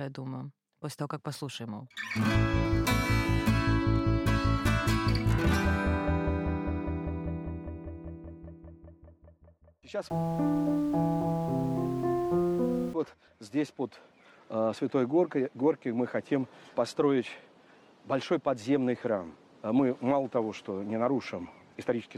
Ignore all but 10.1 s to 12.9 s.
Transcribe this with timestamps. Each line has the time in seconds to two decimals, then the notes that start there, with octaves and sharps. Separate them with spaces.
10.11 E3
10.39 D4
10.67 D4
10.93 E3
11.21 E3
11.48 C3
11.76 F4
12.03 F4
12.31 F3
12.59 B3